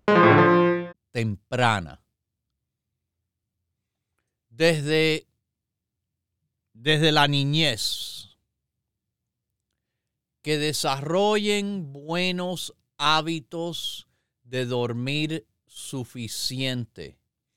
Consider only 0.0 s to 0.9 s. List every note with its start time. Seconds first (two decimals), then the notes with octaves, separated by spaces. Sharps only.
0.08 G#3
0.15 F3
0.23 A2
0.30 D3
0.38 F3